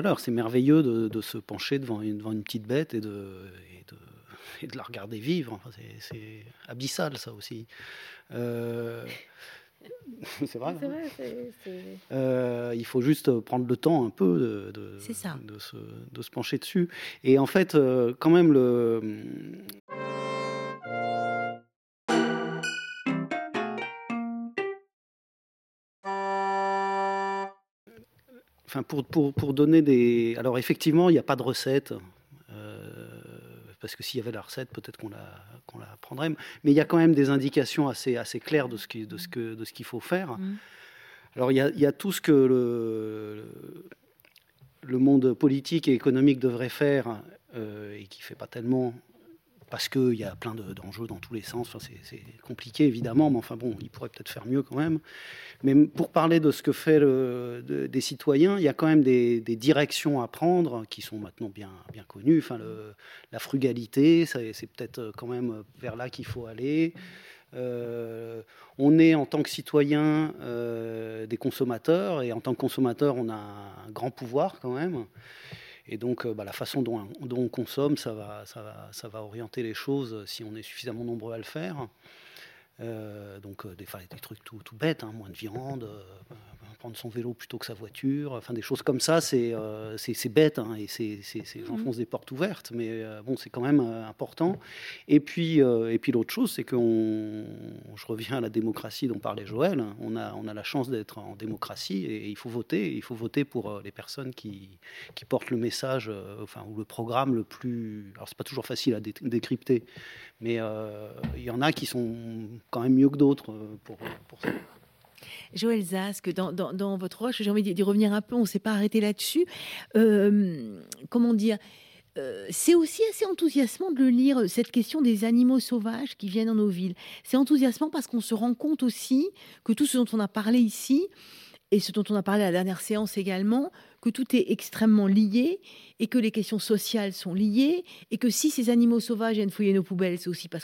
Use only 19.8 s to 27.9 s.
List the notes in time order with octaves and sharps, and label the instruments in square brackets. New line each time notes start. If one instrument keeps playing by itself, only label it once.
[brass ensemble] C#3 G3 A3 C4 C5
A#2 D3 C5 F5
[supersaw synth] E3 A#3 G4 F#6
F#6 D#7
[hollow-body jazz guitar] E3 G3 C4
D#4 F5
B2 A3 F#4 G#4 F5
A#4 G5
A#3
G4
[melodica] G3 D5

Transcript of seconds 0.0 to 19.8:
à l'heure, c'est merveilleux de, se pencher devant une, devant une petite bête et de, et de, la regarder vivre. c'est abyssal, ça aussi. Euh, c'est vrai. Hein. Euh, il faut juste prendre le temps un peu de, de, se, de se, pencher dessus. Et en fait, euh, quand même, le,